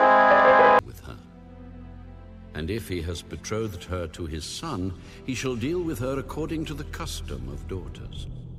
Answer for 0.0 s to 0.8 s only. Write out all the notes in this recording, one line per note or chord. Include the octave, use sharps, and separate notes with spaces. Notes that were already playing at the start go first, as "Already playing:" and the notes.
Already playing: G#3 C4 E4 G#4 C5
D5
C5
B4